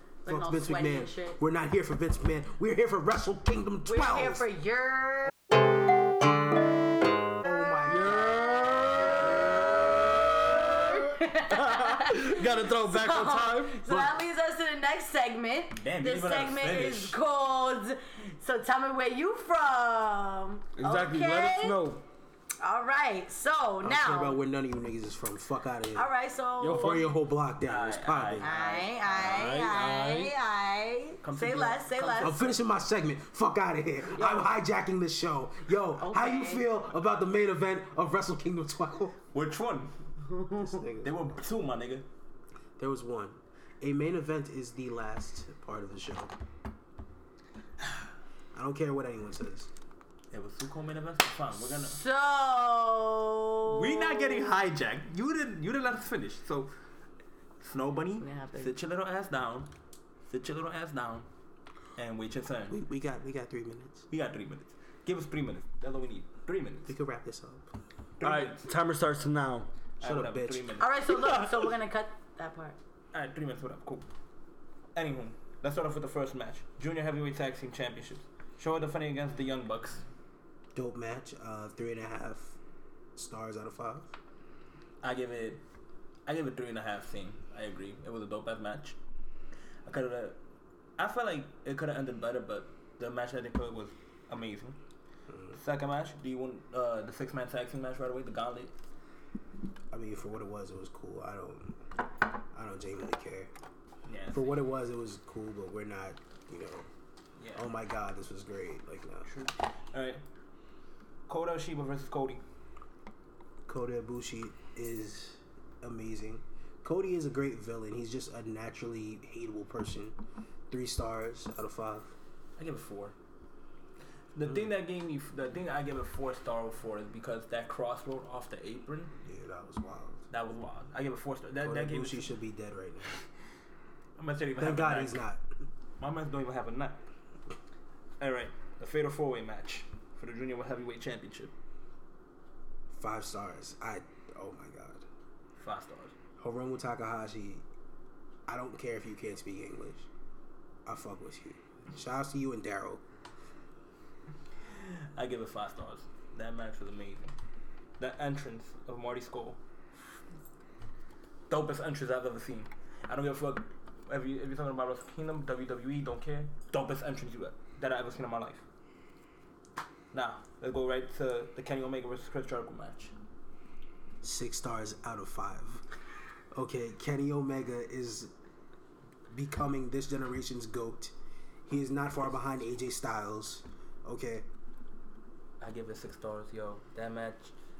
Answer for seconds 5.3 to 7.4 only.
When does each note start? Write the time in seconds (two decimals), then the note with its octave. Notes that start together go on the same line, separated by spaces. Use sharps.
5.51 C3 G#3 G4 A4 B4 C5
5.88 F#5
6.21 D3 G#3 D5 C6 C#6
6.52 E4 A4 D#5
7.01 G#2 G#3 G4 B4 C5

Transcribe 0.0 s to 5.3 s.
Fuck Vince McMahon. We're not here for Vince McMahon. We're here for Wrestle Kingdom 12. we're here for your.